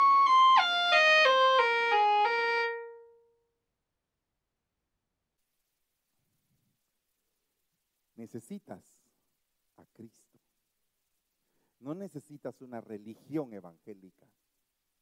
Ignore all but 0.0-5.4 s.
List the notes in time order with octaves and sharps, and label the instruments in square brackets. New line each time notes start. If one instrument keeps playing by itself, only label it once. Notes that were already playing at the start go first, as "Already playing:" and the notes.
Already playing: [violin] C#6
C6
F5
D#5
C5
A#4
G#4
A#4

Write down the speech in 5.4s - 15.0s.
Necesitas a Cristo. No necesitas una religión evangélica.